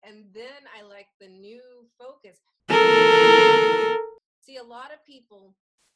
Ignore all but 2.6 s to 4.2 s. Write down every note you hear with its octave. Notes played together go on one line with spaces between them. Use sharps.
A4 A#4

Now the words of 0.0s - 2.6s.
And then i like the new focus.